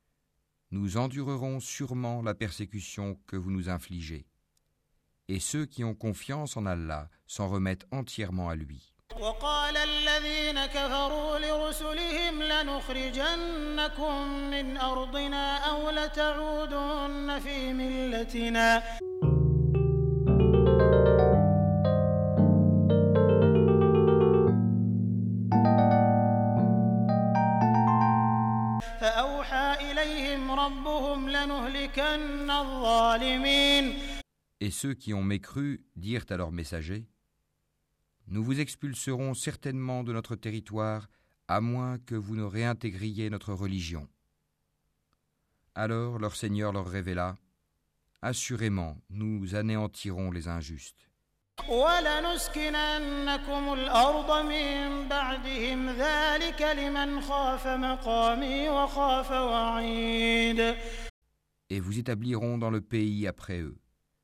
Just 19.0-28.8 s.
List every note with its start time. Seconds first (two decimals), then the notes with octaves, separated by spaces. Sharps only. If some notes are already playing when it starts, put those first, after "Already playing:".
Already playing: F#4
19.22 D2 C3 D#3
19.75 G4
20.27 D2 C3 F#3 G4
20.40 F#4 A4
20.54 G4 A#4
20.66 A4 C5
20.80 C5 D#5
20.93 A#4 D5
21.06 A#4 D5
21.19 D5 F#5
21.32 G2 D#3 G3
21.85 C5 D#5
22.37 G2 D#3 F#3 A3
22.90 A#4 D5
23.15 A4 C5
23.29 G4 A#4
23.42 F#2 D#3 A3 G4 A#4
23.55 F#4 A4
23.68 G4
23.81 G4
23.95 F#4 A4
24.07 G4 A#4
24.21 F#4 A4
24.34 G4
24.47 A2 F#3 A#3
25.52 A2 G3 A#3 F#5 A5
25.65 D#5 G5
25.78 D5 F#5
25.91 D5 F#5
26.57 A#2 F#3 A3
27.09 D#5 G5
27.35 G5 A#5
27.61 A#2 A3 F#5 A5
27.74 G5 A#5
27.87 A5 C6
28.01 G5 A#5